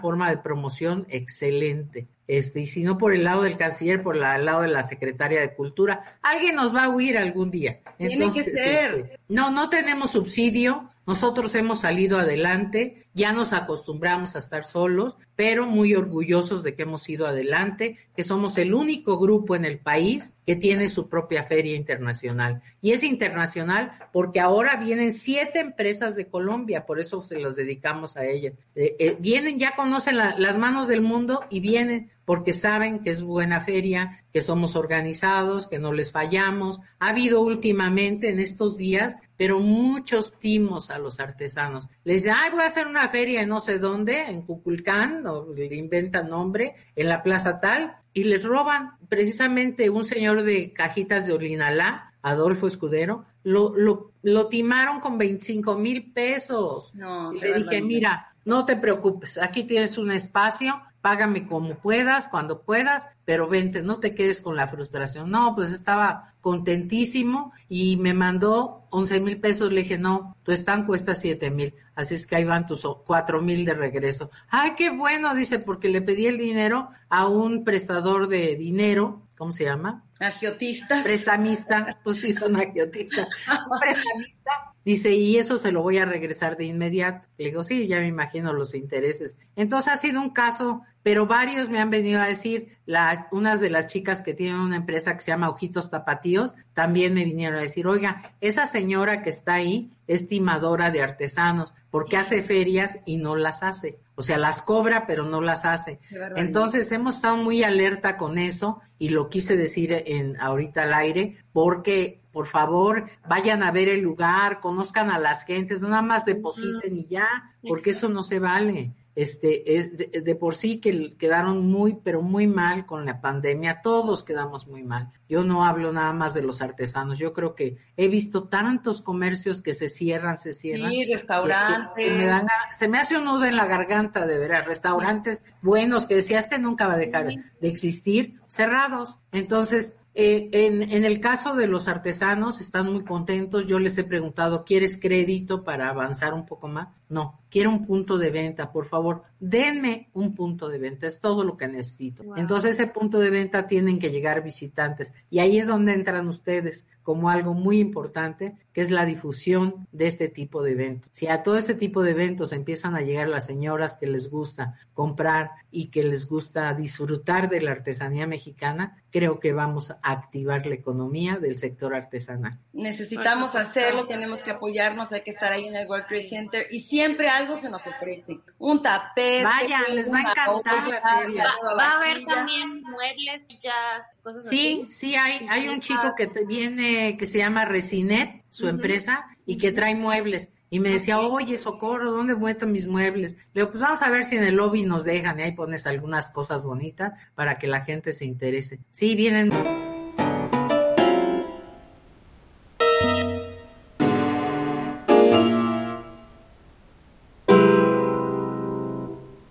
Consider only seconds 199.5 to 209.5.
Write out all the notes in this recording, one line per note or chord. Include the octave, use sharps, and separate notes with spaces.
C3 D#3 F3 G3
E4
G#2 B2 D3 F#3
C#3 B3 B4 B5
D4 D5 E5
F#3 G#3 C4 C#4 E4 F4
A#4 D#5 E5 A#5
F#2 B3
G#2 B2 D3
G#3 A#3 D4 F4 G#4
A#2 E4 F7
C3 F#3 G#3 E4 G4 B4